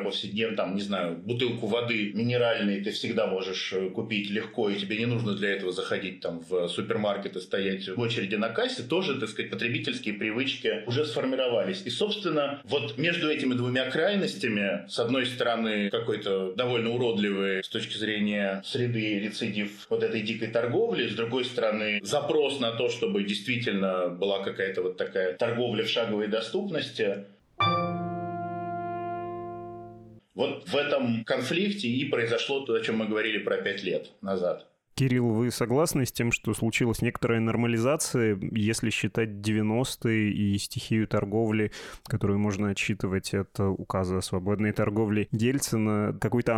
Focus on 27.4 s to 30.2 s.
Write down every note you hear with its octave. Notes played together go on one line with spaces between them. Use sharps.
A2 F3 F4 D6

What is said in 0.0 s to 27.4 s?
повседневно, там, не знаю, бутылку воды минеральной ты всегда можешь э, купить легко, и тебе не нужно для этого заходить там в супермаркет и стоять в очереди на кассе, тоже, так сказать, потребительские привычки уже сформировались. И, собственно, вот между этими двумя крайностями, с одной стороны, какой-то довольно уродливый с точки зрения среды рецидив вот этой дикой торговли, с другой стороны, запрос на то, чтобы действительно была какая-то вот такая торговля торговля в шаговой доступности,